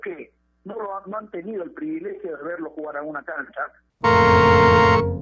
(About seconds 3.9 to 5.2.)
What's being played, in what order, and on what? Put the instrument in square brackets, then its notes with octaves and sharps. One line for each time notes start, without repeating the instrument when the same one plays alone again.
[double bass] F#1 F2 [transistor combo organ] A2 C#6 [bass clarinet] A#4 [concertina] F5 A#5 C6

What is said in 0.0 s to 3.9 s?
que no, lo han, tenido el privilegio de verlo jugar a una cancha,